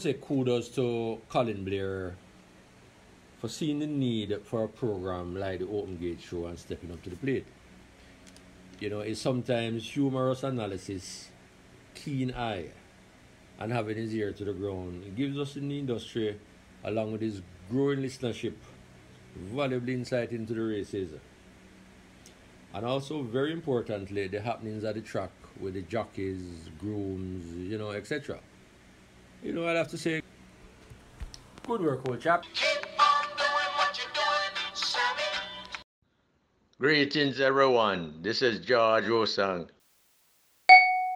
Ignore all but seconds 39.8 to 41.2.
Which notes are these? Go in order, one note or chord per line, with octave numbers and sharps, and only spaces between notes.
F#5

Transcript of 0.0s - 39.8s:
to say kudos to Colin Blair for seeing the need for a program like the Open Gate Show and stepping up to the plate. You know, it's sometimes humorous analysis, keen eye, and having his ear to the ground. It gives us in the industry, along with his growing listenership, valuable insight into the races. And also, very importantly, the happenings at the track with the jockeys, grooms, you know, etc. You know, I'd have to say, good work, old chap. Greetings, everyone. This is George Rosang